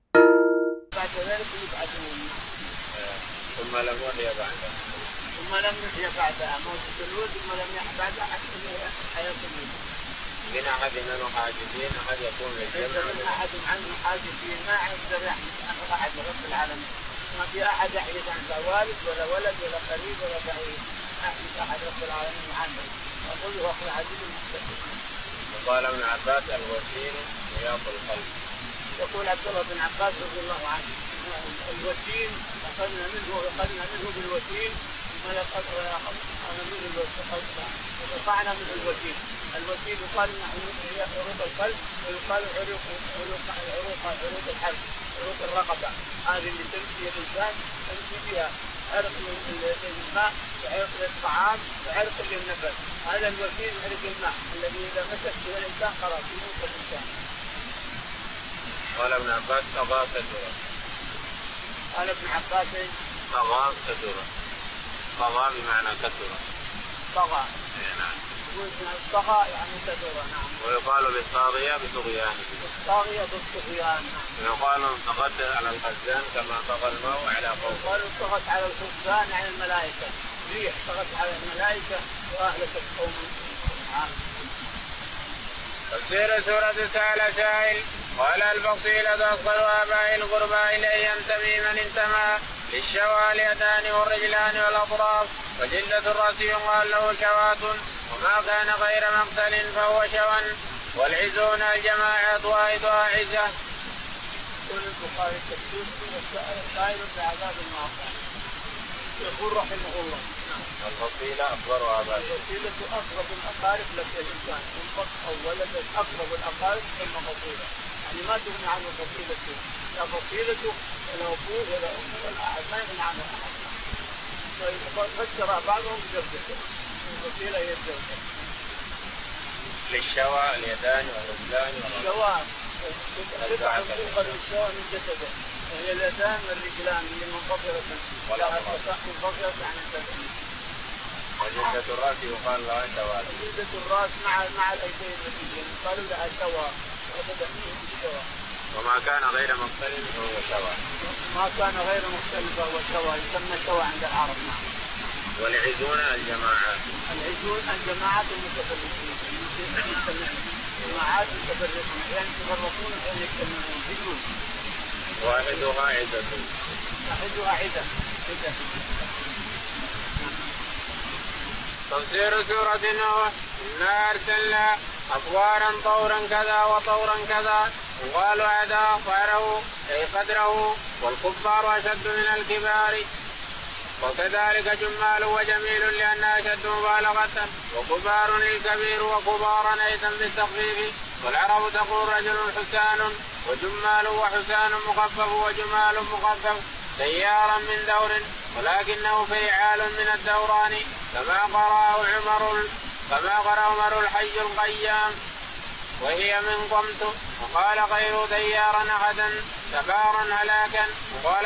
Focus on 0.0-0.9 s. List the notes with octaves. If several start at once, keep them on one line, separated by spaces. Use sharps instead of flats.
E4 F4 A#4 D#5 F6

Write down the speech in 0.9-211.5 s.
بعد ذلك يبعثون. ثم لم يحيا بعدها ثم لم يحيا بعدها موتة الولد ثم لم يحيا بعدها حتى حياة الولد. من أحدنا نحاجزين أحد يكون ليس للجمع من أحد عنه حاجزين ما يقدر يحجز أحد رب العالمين. ما في أحد يحجز عن لا والد ولا ولد ولا قريب ولا بعيد. يحجز احد رب العالمين عنه. يقول هو العزيز المقتدر وقال ابن عباس الوسيل مياط القلب. يقول عبد الله بن عباس رضي الله عنه الوتين أخذنا منه أخذنا منه بالوتين أخذنا منه الوتين الوتين يقال هي عروق القلب ويقال عروق عروق العروق عروق الحلق عروق الرقبة. هذه اللي تمشي الإنسان تمشي فيها عرق للماء وعرق للطعام وعرق للنفس هذا الوتين عرق الماء الذي إذا مسك به الإنسان خلاص يموت الإنسان. قال ابن عباس طغى كثرة قال ابن عباس. طغى كثرة طغى بمعنى كثرة طغى. إيه نعم. طغى يعني كثر نعم. ويقال بالطاغية بطغيان. الطاغية بالطغيان نعم. ويقال طغت على الخزان كما طغى الماء على قوم قالوا طغت على الخزان يعني الملائكة. ريح طغت على الملائكة وأهلكت قوم نعم. تفسير سورة سأل سائل. قال الفصيلة أفضل آباء القربى إليه ينتمي من انتمى للشوى اليدان والرجلان والأطراف وجلة الرأس يقال له شواة وما كان غير مقتل فهو شوى والعزون الجماعة واحدها عزة. يقول البخاري تفسير قائل بعذاب النار يقول رحمه الله. الفصيلة أكبر آبائه الفصيلة أقرب الأقارب لك الإنسان أمك أو ولدك أقرب الأقارب ثم فصيلة يعني ما تغني عنه فصيلته لا فصيلته ولا أبوه ولا أمه ولا أحد ما يغني عنه أحد. فسر بعضهم بزوجته الفصيلة هي الزوجة للشوى اليدان والرجلان الشوى قطع الشوى من جسده وهي اليدان والرجلان اللي منفصلة. منفصلة عن الجسد وجلدة الرأس يقال لها شوى جلدة الرأس مع مع الأيدين والرجلين قالوا لها شوى وما كان غير مختلف فهو شوى ما كان غير مختلف فهو شوى يسمى شوى عند العرب. نعم والعزون الجماعات العزون الجماعات المتفرقين جماعات متفرقين يعني يتفرقون يعني يجتمعون عزون واحدها عزة. واحدها عزة عزة تفسير سورة نوح إنا أرسلنا أطوارا طورا كذا وطورا كذا. وقالوا عدا طاره أي قدره والكفار أشد من الكبار. وكذلك جمال وجميل لأنها أشد مبالغة وكبار الكبير وكبارا أيضا بالتخفيف. والعرب تقول رجل حسان وجمال وحسان مخفف وجمال مخفف سيارا من دور ولكنه فيعال من الدوران كما قرأه عمر كما قرأ عمر الحي القيام. وهي من قمت وقال غير ديارا أحدا سفارا هلاكا وقال